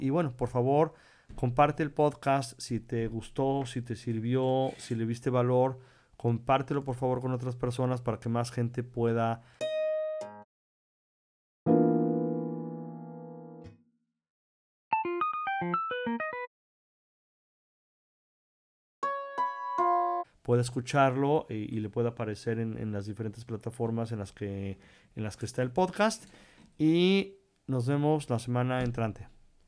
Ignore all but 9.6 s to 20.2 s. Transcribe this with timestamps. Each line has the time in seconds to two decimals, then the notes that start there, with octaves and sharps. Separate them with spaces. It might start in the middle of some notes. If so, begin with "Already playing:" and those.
9.61 D#5
10.21 G#2
11.66 E3 A#3 B3 D4 F4
14.93 A5
15.05 F4
15.21 D#6
15.33 D#6
15.47 G5
15.61 F3
15.74 E6
15.91 B4
16.06 A#3
16.20 D#5
16.33 B4
19.03 C#5
19.38 B5
19.78 F4